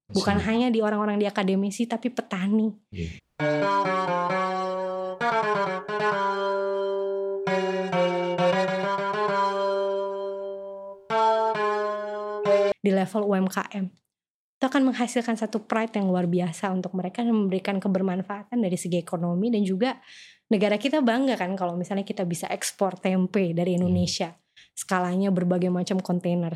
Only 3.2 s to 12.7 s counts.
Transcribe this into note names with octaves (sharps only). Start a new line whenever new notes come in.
D3
G3
F#3
F3
F#3
A#3
A3
G#3
G3
F#3
G#3
G#3
G3
F#3
F3
F3
F#3
F#3
G3
G3
G#3
G3
A3
G#3
G3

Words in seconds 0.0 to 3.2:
Bukan hanya di orang-orang di akademisi tapi petani yeah.